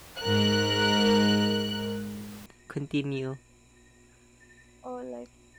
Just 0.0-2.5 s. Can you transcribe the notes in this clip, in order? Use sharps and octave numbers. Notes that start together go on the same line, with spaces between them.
G#2 A#4 F#6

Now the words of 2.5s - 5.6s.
Continue. Oh like